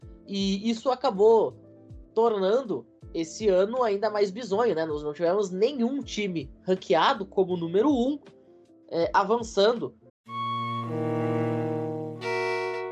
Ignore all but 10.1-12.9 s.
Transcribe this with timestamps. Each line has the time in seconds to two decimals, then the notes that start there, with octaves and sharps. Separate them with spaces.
10.31 A#2 C#6
10.89 D#3 E3
12.21 F#4 A#4 E5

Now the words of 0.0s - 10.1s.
e isso acabou tornando esse ano ainda mais bizonho, né? Nós não tivemos nenhum time ranqueado como número 1 um, é, avançando